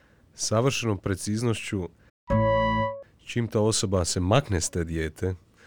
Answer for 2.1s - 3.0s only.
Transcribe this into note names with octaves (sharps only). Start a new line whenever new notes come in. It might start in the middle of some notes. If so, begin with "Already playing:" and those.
A1 A2 C#5 B5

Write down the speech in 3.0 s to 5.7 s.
čim ta osoba se makne s te dijete,